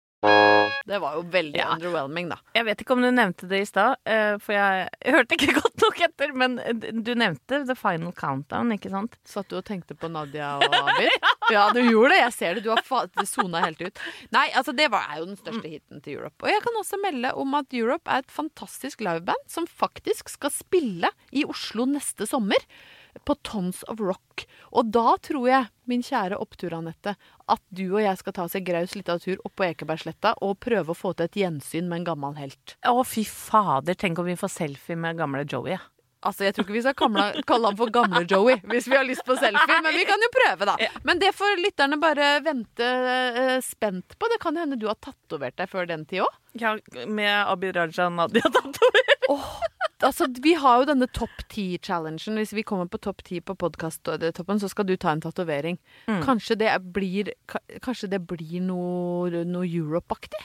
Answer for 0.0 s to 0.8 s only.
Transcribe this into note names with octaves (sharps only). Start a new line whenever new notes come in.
G#2 C#5 G#5